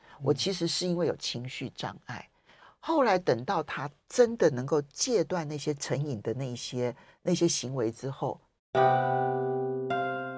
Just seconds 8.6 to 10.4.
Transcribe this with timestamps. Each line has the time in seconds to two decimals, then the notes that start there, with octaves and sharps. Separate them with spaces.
8.75 C3 B3 G4 F#5
9.90 C5 F5